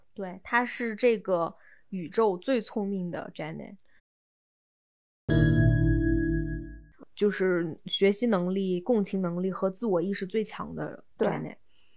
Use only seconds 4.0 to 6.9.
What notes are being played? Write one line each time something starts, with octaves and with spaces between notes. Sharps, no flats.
G#1 A#2 D#3 D4 E4 G#6